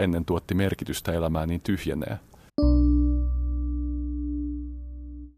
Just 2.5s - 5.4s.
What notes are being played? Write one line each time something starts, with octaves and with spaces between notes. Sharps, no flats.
B1 D4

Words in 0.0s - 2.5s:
ennen tuotti merkitystä elämään, niin tyhjenee.